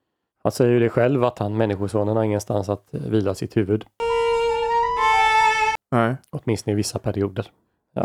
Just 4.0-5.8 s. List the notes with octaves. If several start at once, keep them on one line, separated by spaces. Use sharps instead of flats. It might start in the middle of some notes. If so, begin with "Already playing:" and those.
Already playing: A#4
B5
A5
A5
A#5
B5
A4 C6
G5
G#5
A5
A#5
A5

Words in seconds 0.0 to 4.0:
Han säger ju det själv att han, människosonen, har ingenstans att eh, vila sitt huvud,